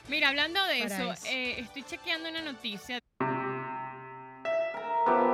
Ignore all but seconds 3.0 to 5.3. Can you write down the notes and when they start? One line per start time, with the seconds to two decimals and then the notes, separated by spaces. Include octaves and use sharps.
3.20 C3
4.45 E5
4.74 A#4 A#5
5.06 F3 B3 G4 E5